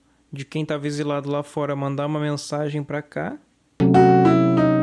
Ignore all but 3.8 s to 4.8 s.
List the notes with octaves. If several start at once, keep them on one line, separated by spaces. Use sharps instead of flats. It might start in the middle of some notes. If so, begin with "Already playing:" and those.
Already playing: C3 F#3 A3 C#4
F#4
E4
D#4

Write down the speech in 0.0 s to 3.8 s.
de quem estava exilado lá fora mandar uma mensagem para cá,